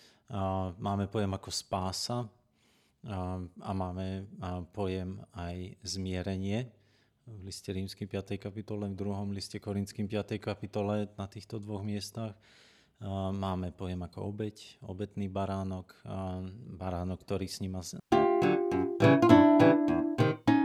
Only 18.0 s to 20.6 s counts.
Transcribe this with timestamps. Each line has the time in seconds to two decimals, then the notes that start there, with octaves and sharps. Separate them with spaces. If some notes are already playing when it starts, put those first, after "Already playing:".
18.12 D2 F4 G4
18.42 D3 F#3
18.71 F#2
19.00 C#3 E3 G3
19.22 F4
19.29 F#2 D4 E4
19.59 C#3 E3 G3
19.88 E2
20.18 C3 D#3
20.47 C#4 D#4